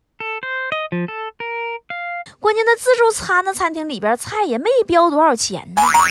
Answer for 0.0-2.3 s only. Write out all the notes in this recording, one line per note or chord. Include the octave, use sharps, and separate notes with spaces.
A4
C5
D#5
F3
A4
A#4
F5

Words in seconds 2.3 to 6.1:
关键那自助餐那餐厅里边菜也没标多少钱呢，